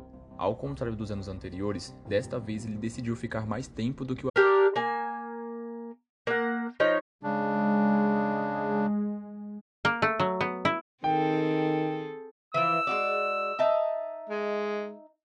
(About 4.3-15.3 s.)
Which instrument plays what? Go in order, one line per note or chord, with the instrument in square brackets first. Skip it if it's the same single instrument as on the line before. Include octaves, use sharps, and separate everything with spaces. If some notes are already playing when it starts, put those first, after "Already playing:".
[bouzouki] D4 G4 A#4
A#3 G#5
A#3 F#5
F3 D#4 C#5
[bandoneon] C#3 D4 [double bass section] G#3
[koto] A#3
A3
F#3
B3
E4
[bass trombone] D#3 [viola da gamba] C4 G#4 A4 [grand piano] G5
[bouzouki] E3 F3 [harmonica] E6
[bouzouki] G#3 F#4 D5
D#4 E5 A5
[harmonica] G#3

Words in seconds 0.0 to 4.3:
Ao contrário dos anos anteriores, desta vez ele decidiu ficar mais tempo do que o